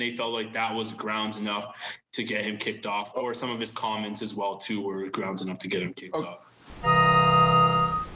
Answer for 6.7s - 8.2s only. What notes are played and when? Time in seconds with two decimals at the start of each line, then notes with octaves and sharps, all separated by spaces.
6.83 C2 C3 E3 F5 A#5 D#6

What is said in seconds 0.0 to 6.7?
they felt like that was grounds enough to get him kicked off, or some of his comments as well too were grounds enough to get him kicked okay. off.